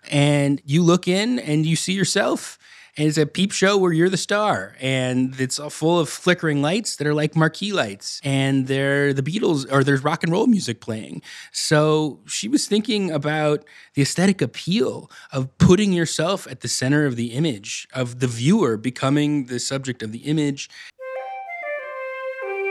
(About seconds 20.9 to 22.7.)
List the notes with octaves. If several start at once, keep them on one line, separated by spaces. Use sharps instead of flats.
C5
G5
F5
D5
C5
G4